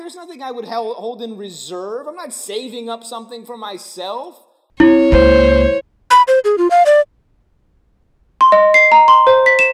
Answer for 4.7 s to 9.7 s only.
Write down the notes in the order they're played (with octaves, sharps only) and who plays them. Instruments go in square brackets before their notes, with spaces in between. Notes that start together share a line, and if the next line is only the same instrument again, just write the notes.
[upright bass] C4 [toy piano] E4 [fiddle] C#5
[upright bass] C#2 A#3 [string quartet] C5
[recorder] B5
C5
G#4
F4
F5
D5
[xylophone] C6
D#5
C7
A#5
C6
C5
B6
E7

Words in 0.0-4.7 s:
There's nothing I would hold in reserve. I'm not saving up something for myself.